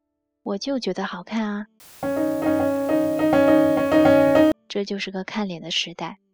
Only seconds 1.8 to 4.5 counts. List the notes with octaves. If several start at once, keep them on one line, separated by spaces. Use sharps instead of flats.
C#4
D#4
D#4
C#4
C#4
D#4
D#4
C#4
D#4
C#4
D#4
C#4
D#4